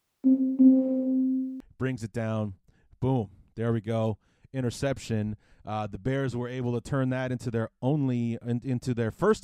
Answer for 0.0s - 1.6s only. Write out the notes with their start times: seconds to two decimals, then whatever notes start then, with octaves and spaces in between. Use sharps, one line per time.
0.25 C4
0.60 C4